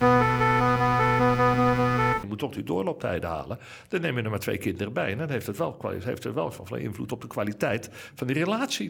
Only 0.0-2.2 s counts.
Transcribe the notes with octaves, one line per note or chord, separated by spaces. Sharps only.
B2 B3
A4
A4
B3
B3
A4
B3
B3
B3
B3
A4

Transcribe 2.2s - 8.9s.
Je moet toch die doorlooptijden halen. Dan neem je er maar twee kinderen bij. En dan heeft het wel, heeft het wel invloed op de kwaliteit van die relatie